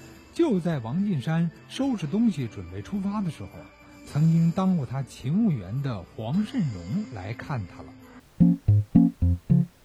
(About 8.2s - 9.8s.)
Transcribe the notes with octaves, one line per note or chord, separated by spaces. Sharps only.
F3 A#3 C#4
G#2
F3 A#3 C#4
F2
C#3 F3